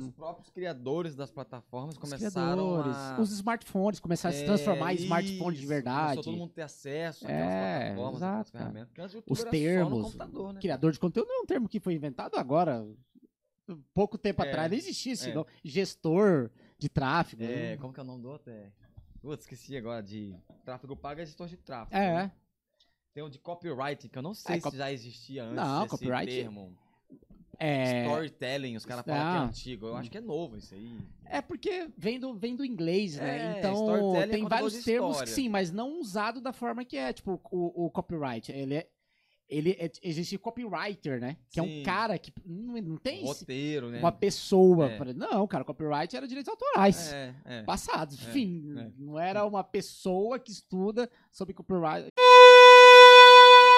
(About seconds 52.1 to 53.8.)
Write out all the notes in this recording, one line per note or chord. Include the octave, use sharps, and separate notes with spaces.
B4